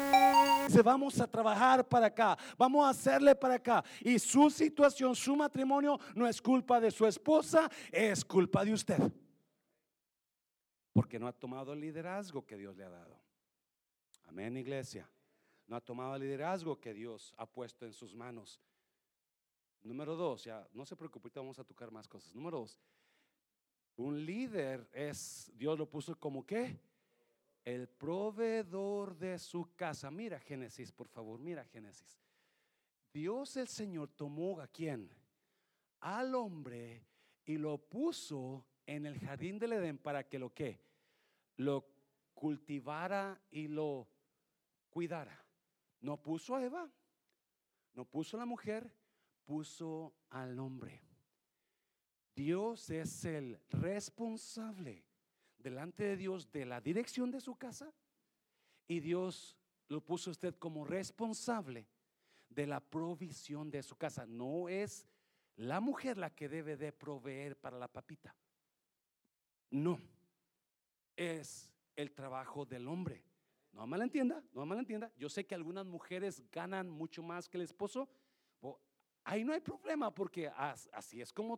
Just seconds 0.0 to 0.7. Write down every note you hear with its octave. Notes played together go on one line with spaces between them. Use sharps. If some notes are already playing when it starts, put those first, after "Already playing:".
Already playing: C#4
G5
A#5
A#5